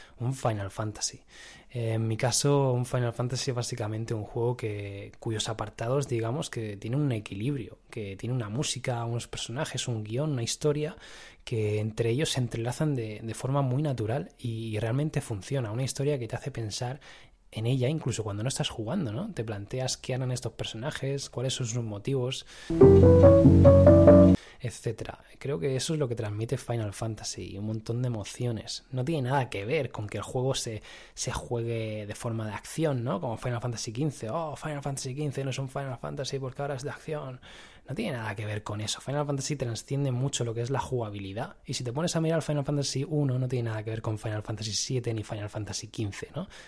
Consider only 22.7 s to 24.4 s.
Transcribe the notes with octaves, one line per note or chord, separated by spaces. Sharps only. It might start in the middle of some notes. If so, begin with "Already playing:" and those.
Already playing: E3
F#1 G4
E3 B4
E3 C#5
F#1
F#1 C#5
E3 D5
F#2 D5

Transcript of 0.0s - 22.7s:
un Final Fantasy. Eh, en mi caso, un Final Fantasy es básicamente un juego que, cuyos apartados, digamos, que tiene un equilibrio, que tiene una música, unos personajes, un guion, una historia, que entre ellos se entrelazan de, de forma muy natural y realmente funciona, una historia que te hace pensar en ella, incluso cuando no estás jugando, ¿no? Te planteas qué harán estos personajes, cuáles son sus motivos,